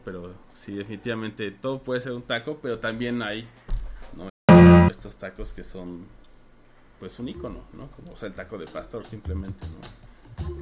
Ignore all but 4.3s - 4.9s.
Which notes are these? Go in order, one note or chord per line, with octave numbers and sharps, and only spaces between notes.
F2